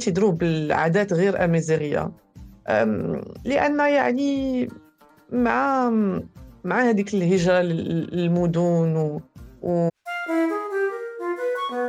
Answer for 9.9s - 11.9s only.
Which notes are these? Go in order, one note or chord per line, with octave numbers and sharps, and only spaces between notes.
F5
E4
G#4
G4
A#4
F4
B4
C#6
B3